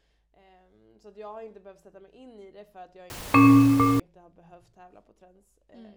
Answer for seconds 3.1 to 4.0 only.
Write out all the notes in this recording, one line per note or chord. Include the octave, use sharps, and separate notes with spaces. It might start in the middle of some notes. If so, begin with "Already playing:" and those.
A#2 C#4
A#2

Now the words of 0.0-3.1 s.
Ehm, så att jag har inte behövt sätta mig in i det för att jag